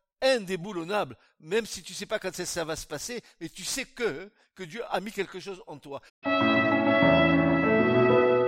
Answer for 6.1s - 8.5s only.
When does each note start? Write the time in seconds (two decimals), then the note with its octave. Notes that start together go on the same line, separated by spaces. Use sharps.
6.25 C#4 E5
6.41 A2
6.56 A2
6.72 C#4
6.86 C#4 E5
7.02 E2
7.17 E4
7.32 C#4
7.48 E4 E5
7.63 A3
7.79 B2
7.94 B2
8.10 B3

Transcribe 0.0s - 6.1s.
indéboulonnable, même si tu sais pas quand ça va se passer, mais tu sais que, que Dieu a mis quelque chose en toi.